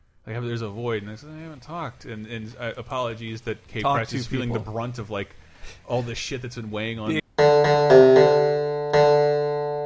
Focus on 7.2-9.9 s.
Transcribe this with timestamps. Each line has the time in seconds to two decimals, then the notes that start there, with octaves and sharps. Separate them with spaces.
7.39 D3
7.65 D3
7.90 C3
8.16 D3
8.94 D3